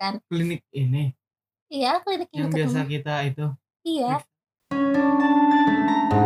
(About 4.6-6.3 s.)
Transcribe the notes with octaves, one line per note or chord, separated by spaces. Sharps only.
C#4
D4
A5
A6
A3
A#5
G#2